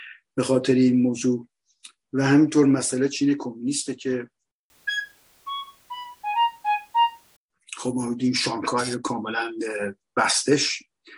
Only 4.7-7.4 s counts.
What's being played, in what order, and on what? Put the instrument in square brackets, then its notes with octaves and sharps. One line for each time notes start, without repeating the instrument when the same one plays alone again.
[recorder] G#6
C#6
B5
G#5
A#5
G#5
A#5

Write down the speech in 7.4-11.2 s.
خب ما دیدیم شانگهای کاملا بستش.